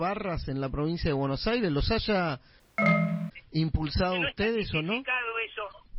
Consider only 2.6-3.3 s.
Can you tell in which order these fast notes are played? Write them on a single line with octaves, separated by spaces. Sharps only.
G#3 E3 F3